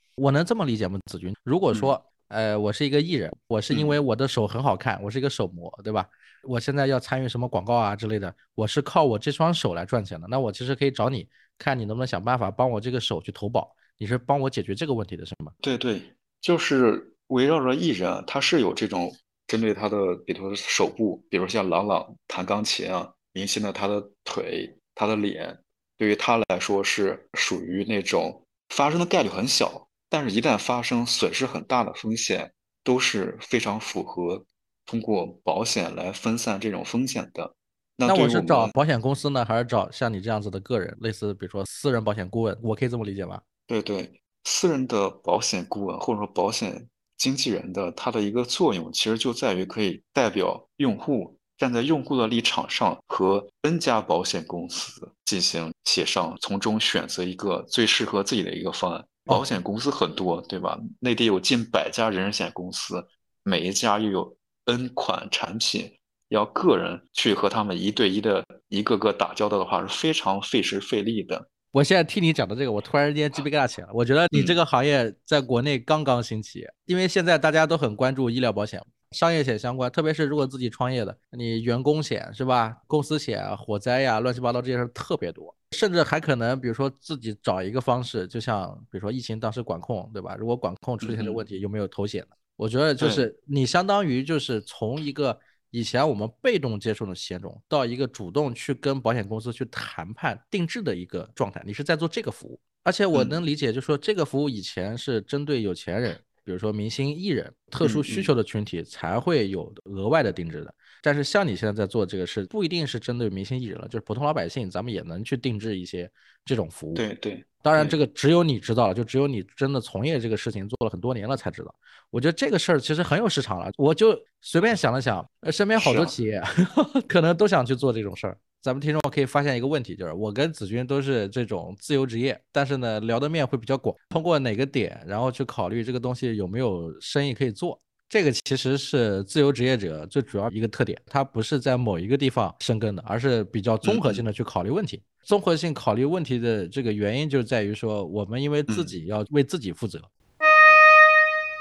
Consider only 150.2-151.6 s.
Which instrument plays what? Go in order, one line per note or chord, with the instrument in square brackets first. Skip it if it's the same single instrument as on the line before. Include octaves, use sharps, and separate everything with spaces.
[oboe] D#5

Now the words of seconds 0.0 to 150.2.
我能这么理解吗？子君，如果说。呃，我是一个艺人，我是因为我的手很好看，我是一个手模，对吧？我现在要参与什么广告啊之类的，我是靠我这双手来赚钱的。那我其实可以找你，看你能不能想办法帮我这个手去投保，你是帮我解决这个问题的，是吗？对对，就是围绕着艺人，他是有这种针对他的，比如说手部，比如像郎朗弹钢琴啊，明星的他的腿、他的脸，对于他来说是属于那种发生的概率很小。但是，一旦发生损失很大的风险，都是非常符合通过保险来分散这种风险的。那我是找保险公司呢，还是找像你这样子的个人，类似比如说私人保险顾问？我可以这么理解吧？对对，私人的保险顾问或者说保险经纪人的，它的一个作用其实就在于可以代表用户，站在用户的立场上，和 N 家保险公司进行协商，从中选择一个最适合自己的一个方案。保险公司很多，对吧？内地有近百家人身险公司，每一家又有 N 款产品，要个人去和他们一对一的一个个打交道的话，是非常费时费力的。我现在听你讲的这个，我突然间鸡皮疙瘩起来了。我觉得你这个行业在国内刚刚兴起，因为现在大家都很关注医疗保险、商业险相关，特别是如果自己创业的，你员工险是吧？公司险、火灾呀，乱七八糟这些事特别多。甚至还可能，比如说自己找一个方式，就像比如说疫情当时管控，对吧？如果管控出现的问题，有没有投险的？我觉得就是你相当于就是从一个以前我们被动接受的险种，到一个主动去跟保险公司去谈判定制的一个状态，你是在做这个服务。而且我能理解，就是说这个服务以前是针对有钱人，比如说明星艺人、特殊需求的群体才会有额外的定制的。但是像你现在在做这个事，不一定是针对明星艺人了，就是普通老百姓，咱们也能去定制一些这种服务。对对，当然这个只有你知道了，就只有你真的从业这个事情做了很多年了才知道。我觉得这个事儿其实很有市场了，我就随便想了想，身边好多企业可能都想去做这种事儿。咱们听众可以发现一个问题，就是我跟子君都是这种自由职业，但是呢聊的面会比较广，通过哪个点，然后去考虑这个东西有没有生意可以做。这个其实是自由职业者最主要一个特点，它不是在某一个地方生根的，而是比较综合性的去考虑问题。综合性考虑问题的这个原因就在于说，我们因为自己要为自己负责，